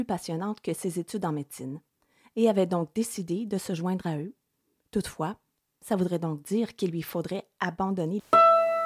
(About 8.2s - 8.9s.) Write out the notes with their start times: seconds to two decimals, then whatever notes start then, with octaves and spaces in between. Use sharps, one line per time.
8.33 E5